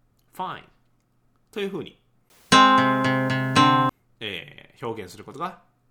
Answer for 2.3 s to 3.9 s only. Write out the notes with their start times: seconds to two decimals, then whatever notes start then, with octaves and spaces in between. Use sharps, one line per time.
2.52 G#3 C4
2.78 C3
3.04 C3
3.30 C3
3.55 D3 C4